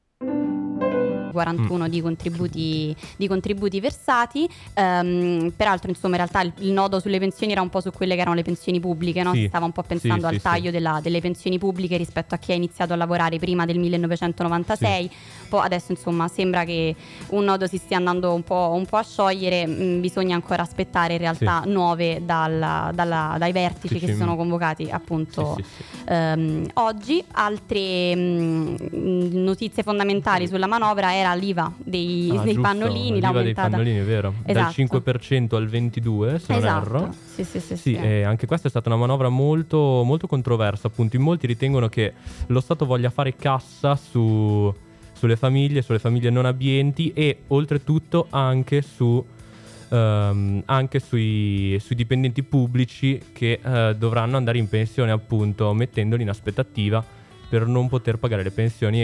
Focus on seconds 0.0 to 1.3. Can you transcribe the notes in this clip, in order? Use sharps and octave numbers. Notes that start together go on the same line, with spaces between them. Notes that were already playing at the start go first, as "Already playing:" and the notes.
C4
B2 D4
G3
B2
G3
C5
B2 B4
G3